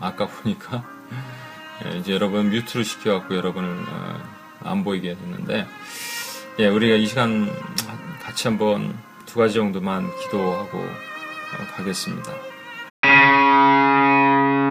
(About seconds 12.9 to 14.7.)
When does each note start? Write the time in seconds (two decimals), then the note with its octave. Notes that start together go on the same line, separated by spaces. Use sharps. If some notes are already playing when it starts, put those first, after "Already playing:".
13.04 C#3